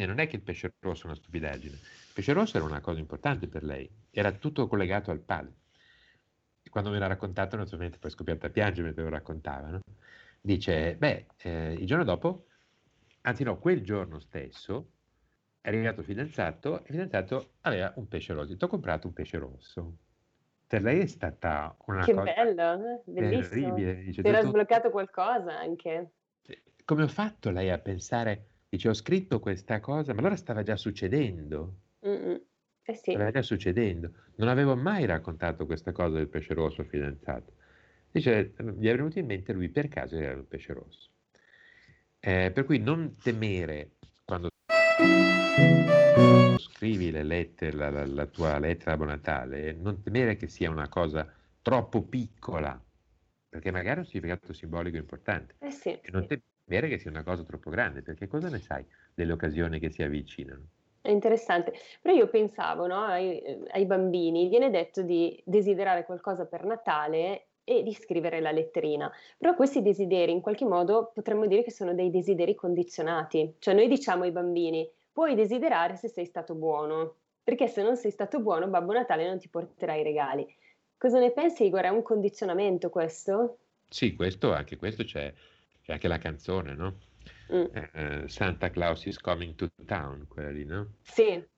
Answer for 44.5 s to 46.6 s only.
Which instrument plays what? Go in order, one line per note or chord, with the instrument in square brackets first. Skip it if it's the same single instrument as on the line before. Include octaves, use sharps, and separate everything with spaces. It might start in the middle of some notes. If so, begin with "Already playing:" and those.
[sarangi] E5
[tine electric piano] F#3 C#4 E4 [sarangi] E5
[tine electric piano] C#3 E3 B3
[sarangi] D5
[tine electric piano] B2 F#3 B3 [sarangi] C#5